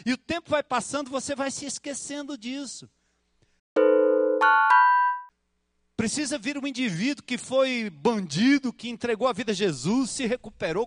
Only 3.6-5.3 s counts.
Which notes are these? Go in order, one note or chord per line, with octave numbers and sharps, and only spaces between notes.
D#4 A4 B4 C5
A5 C#6 F6 F#6
B5 G6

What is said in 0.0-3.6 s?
E o tempo vai passando, você vai se esquecendo disso.